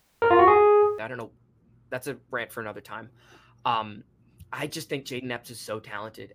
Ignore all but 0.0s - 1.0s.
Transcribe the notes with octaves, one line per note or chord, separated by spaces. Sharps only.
A#4
F4
F#4
G#4